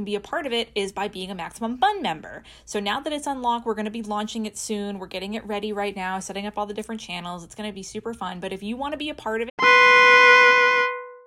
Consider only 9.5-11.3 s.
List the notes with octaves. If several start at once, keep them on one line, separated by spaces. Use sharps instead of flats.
B4 C6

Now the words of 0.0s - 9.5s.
be a part of it is by being a Maximum Fun member. So now that it's unlocked, we're going to be launching it soon. We're getting it ready right now, setting up all the different channels. It's going to be super fun, but if you want to be a part of